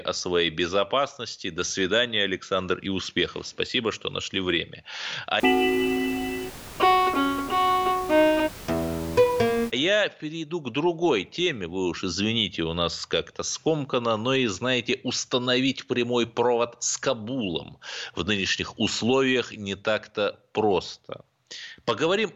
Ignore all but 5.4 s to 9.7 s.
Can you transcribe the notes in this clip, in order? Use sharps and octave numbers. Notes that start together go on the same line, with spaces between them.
C4 F#4 F#5 B6 E7 F#7
F#4
C#4
F#4
D#4
E2
B4
A#3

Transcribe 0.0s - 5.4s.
о своей безопасности. До свидания, Александр, и успехов. Спасибо, что нашли время. А